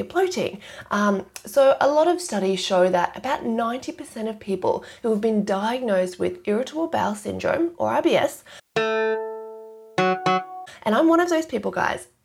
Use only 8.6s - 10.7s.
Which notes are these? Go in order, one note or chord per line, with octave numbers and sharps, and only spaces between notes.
A3
F#3
F#3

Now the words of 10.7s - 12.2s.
and I'm one of those people, guys,